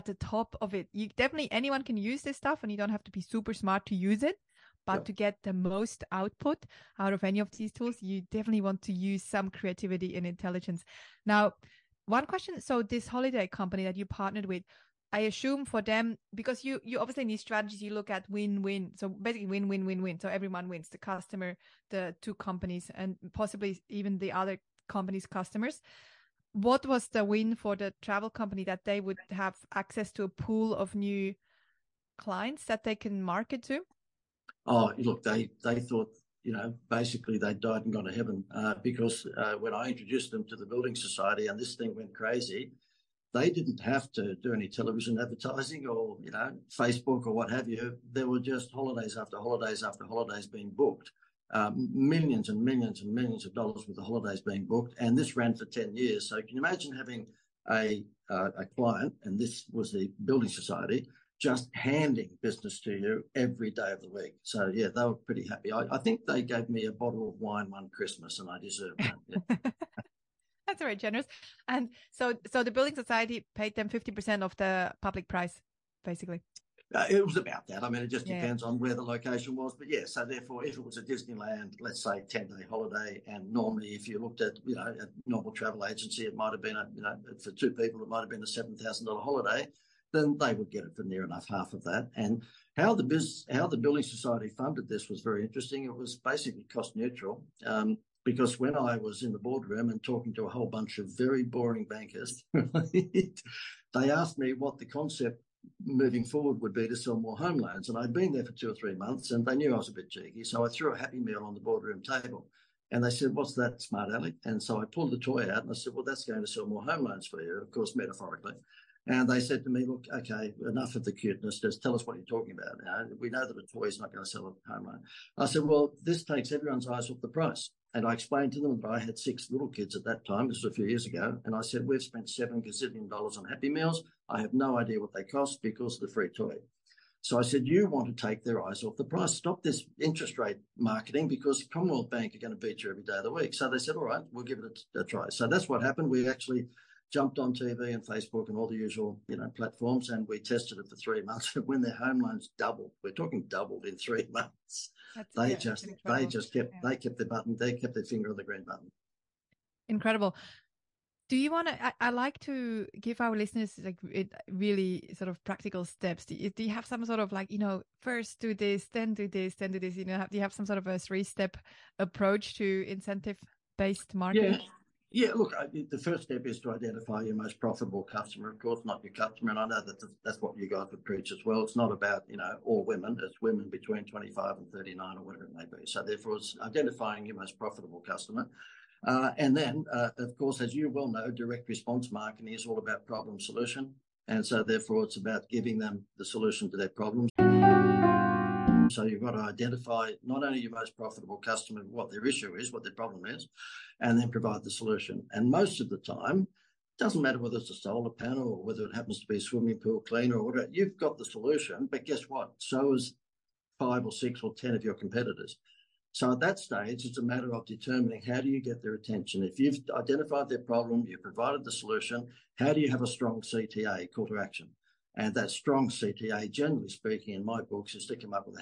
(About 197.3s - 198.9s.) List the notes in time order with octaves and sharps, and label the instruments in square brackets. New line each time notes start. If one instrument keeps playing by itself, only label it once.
[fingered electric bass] A#2 G3 B3 D4 [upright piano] F#4
[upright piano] G4
F#4
F4
[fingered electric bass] F3 A#3 D4